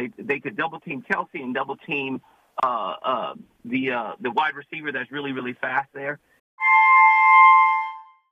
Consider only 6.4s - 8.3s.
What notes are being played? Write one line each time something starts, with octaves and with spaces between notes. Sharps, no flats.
A5 C6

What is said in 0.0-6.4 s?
They they could double team Kelce and double team uh, uh, the uh, the wide receiver that's really really fast there,